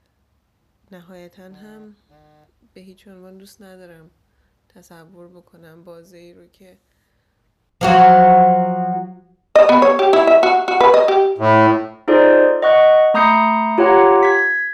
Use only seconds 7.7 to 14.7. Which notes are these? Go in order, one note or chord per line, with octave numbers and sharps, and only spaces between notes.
F3 F#3 F#4
D#5
B3
C#5
G4
E4
E5
F#4
F#4
B4
D#5
G4
A2
D#4 F4 G#4 A4 C5 D5
D#5 F#5 C#6 F#6
A3 A#5 D#6 G6 C7 C#7
F4 G4 C#5 F#5 A#5
G#6 B6